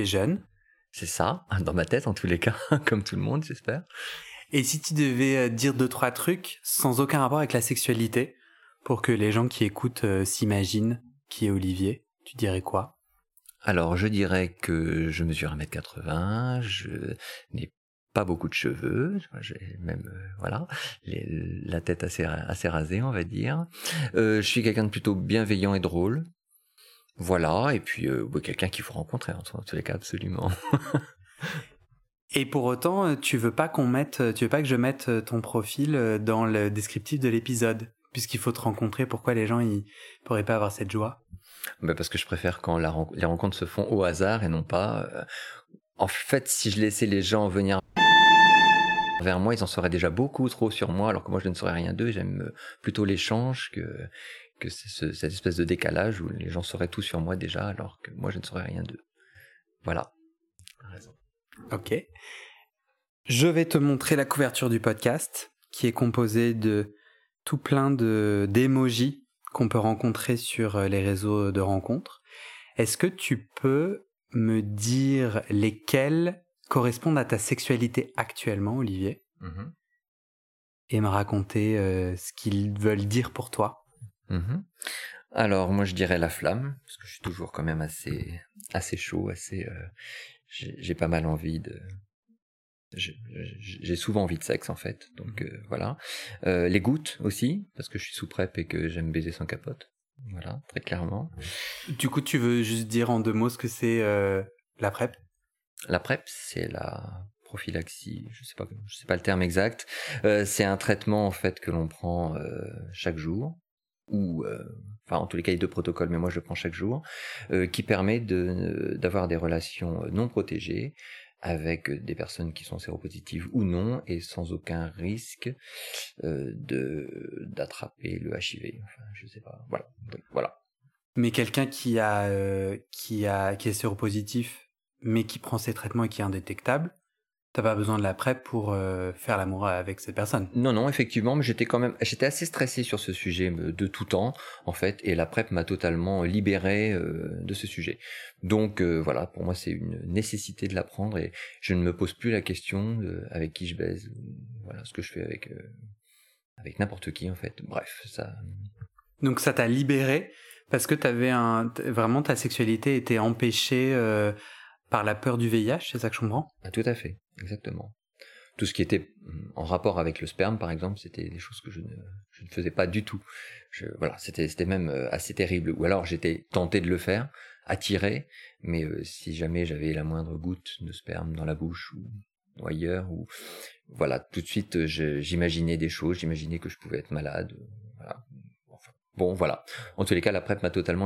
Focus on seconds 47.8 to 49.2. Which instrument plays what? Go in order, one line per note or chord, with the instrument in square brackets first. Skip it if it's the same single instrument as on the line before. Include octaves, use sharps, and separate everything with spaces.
[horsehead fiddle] A5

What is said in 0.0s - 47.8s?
es jeune. C'est ça dans ma tête en tous les cas comme tout le monde j'espère. Et si tu devais euh, dire deux trois trucs sans aucun rapport avec la sexualité pour que les gens qui écoutent euh, s'imaginent qui est Olivier, tu dirais quoi? Alors, je dirais que je mesure 1m80, je n'ai pas beaucoup de cheveux, j'ai même euh, voilà la tête assez assez rasée, on va dire. Euh, je suis quelqu'un de plutôt bienveillant et drôle. Voilà, et puis quelqu'un qu'il faut rencontrer en tous les cas absolument. Et pour autant, tu veux pas qu'on mette, tu veux pas que je mette ton profil dans le descriptif de l'épisode puisqu'il faut te rencontrer, pourquoi les gens ils pourraient pas avoir cette joie? Bah Parce que je préfère quand les rencontres se font au hasard et non pas... Euh, en fait, si je laissais les gens venir